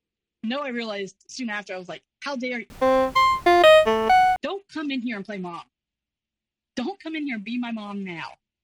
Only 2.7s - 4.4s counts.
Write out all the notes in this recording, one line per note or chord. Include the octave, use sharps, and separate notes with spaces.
C4
C6
F4
D#5
A3
F#5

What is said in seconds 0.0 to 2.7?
know I realized soon after I was like, how dare you?